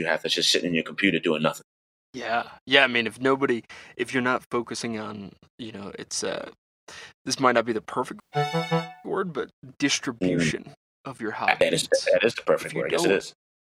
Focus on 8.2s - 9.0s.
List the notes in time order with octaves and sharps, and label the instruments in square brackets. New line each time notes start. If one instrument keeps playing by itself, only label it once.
[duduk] D3 [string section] F#5 A5
[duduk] E3
E3